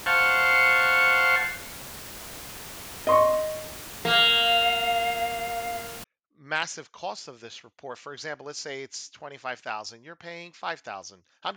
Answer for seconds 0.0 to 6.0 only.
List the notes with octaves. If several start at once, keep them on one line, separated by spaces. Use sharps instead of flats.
C5 F5 F#5 A5 C#6
D#5 C6 C#6
A#3 F5